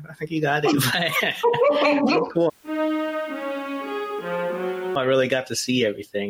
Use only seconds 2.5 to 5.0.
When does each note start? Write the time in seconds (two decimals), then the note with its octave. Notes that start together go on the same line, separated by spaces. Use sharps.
2.67 D#4
3.33 C#4
3.86 G#4
4.22 F3
4.53 F#3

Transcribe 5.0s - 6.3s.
I really got to see everything.